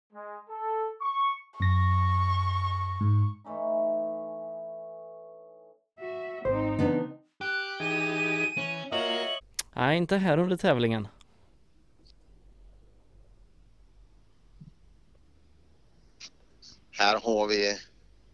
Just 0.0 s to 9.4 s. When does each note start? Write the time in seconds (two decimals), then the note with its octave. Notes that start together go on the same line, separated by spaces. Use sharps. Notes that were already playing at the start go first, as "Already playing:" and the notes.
0.11 G#3
0.48 A4
1.00 C#6
1.60 F#2 C#6 A#6
3.01 G#2
3.44 E3 A3 C#4 D#4
5.99 F#4 E5
6.45 G#1 C4 D#4 C5
6.79 C#3 E3 B3 D4
7.41 G4 F#6
7.80 E3 D#4 G#4 D#7
8.58 E3 C#4
8.92 A#3 F4 F#4 A#4 C#5 D#5 E5 F#7